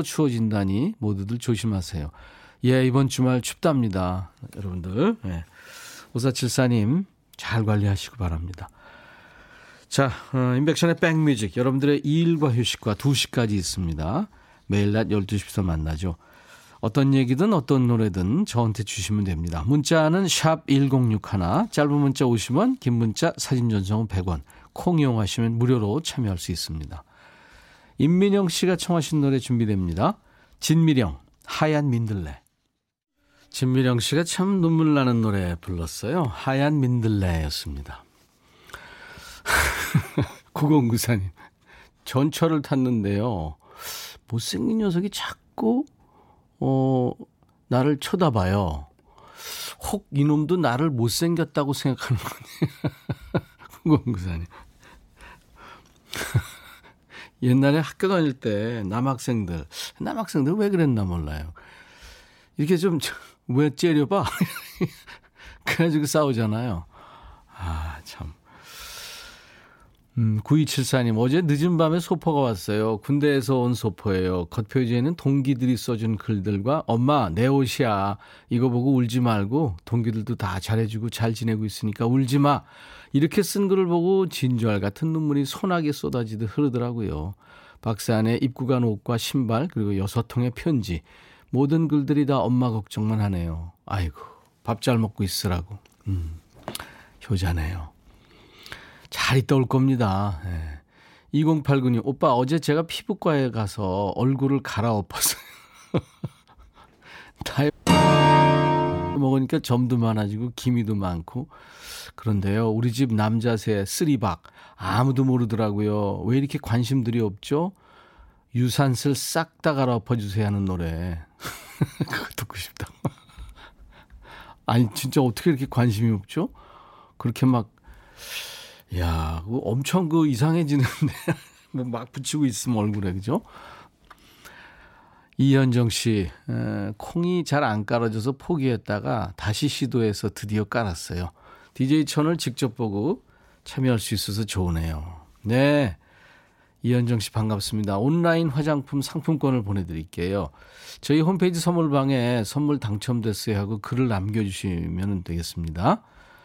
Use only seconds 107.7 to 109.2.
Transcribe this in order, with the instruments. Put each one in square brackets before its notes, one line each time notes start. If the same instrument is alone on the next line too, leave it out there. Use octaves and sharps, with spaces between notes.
[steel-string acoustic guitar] F2 A#5 [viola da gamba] D3 D#4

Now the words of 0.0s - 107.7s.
추워진다니 모두들 조심하세요. 예, 이번 주말 춥답니다. 여러분들. 예. 5474님, 잘 관리하시기 바랍니다. 자, 어, 인백션의 백뮤직. 여러분들의 일과 휴식과 2시까지 있습니다. 매일 낮 12시부터 만나죠. 어떤 얘기든 어떤 노래든 저한테 주시면 됩니다. 문자는 샵 1061, 짧은 문자 50원, 긴 문자 사진 전송은 100원, 콩 이용하시면 무료로 참여할 수 있습니다. 임민영 씨가 청하신 노래 준비됩니다. 진미령, 하얀 민들레. 진미령 씨가 참 눈물 나는 노래 불렀어요. 하얀 민들레였습니다. 9094님, 전철을 탔는데요. 못생긴 녀석이 자꾸, 어, 나를 쳐다봐요. 혹 이놈도 나를 못생겼다고 생각하는 거니. 궁금구사님. 옛날에 학교 다닐 때 남학생들, 남학생들 왜 그랬나 몰라요. 이렇게 좀, 왜 째려봐? 그래가지고 싸우잖아요. 아, 참. 음, 9274님, 어제 늦은 밤에 소포가 왔어요. 군대에서 온 소포예요. 겉표지에는 동기들이 써준 글들과 엄마, 내 옷이야. 이거 보고 울지 말고 동기들도 다 잘해주고 잘 지내고 있으니까 울지 마. 이렇게 쓴 글을 보고 진주알 같은 눈물이 소나게 쏟아지듯 흐르더라고요. 박스 안에 입고 간 옷과 신발, 그리고 여섯 통의 편지. 모든 글들이 다 엄마 걱정만 하네요. 아이고, 밥잘 먹고 있으라고. 음, 효자네요. 잘 있다 올 겁니다. 예. 2089님, 오빠 어제 제가 피부과에 가서 얼굴을 갈아엎었어요. 나이